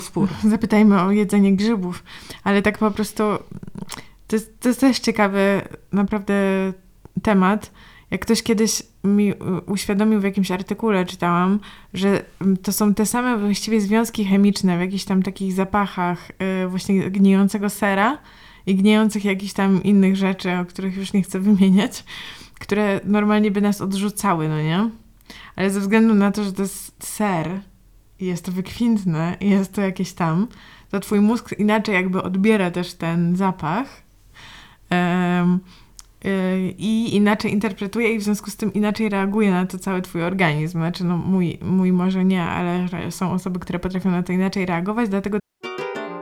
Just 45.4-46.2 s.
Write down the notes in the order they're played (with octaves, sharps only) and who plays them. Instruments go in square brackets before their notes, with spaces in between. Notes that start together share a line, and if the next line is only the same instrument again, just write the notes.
[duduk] F#4 [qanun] A#4 D#5 D6
[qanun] G4 G#4 A#4 [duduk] B4
[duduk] A3 [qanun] D4 C5
[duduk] F3